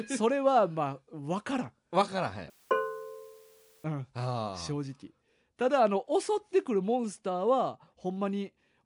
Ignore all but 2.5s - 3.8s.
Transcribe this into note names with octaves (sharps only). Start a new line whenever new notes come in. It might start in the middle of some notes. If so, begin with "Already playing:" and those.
A4 C5 C6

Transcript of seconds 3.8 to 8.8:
うん。ああ。正直。ただ、あの、襲ってくるモンスターは、ほんまに、